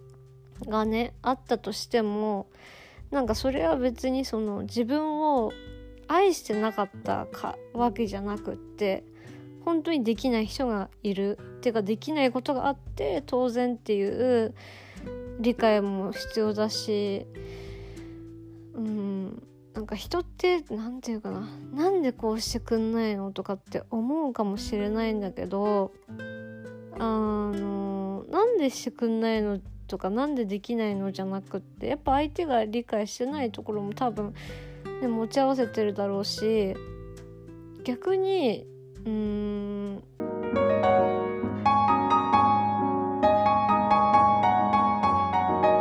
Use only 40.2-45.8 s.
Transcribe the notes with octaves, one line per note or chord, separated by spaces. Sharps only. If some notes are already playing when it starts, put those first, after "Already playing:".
Already playing: G#2 F#3 A#3 D#4
A#4
G#2 C#5
D#5
C#5 F#5
F#3 A#3 D#4
G#2
G#5 C#6
F#3 C#4 A#5 D#6
A#5 D#6
G#2 G#5 C#6
F#3 C#4
G#2 D#5 G#5
G#5 C#6
G#3 D#4 A#5 D#6
G#5 C#6
G#2 G#5 C#6
F#5 A#5
G#3 D#4
G#5 C#6
F#2 G#5 C#6
F#5 A#5
F#3 A#3 D#4
D#5 G#5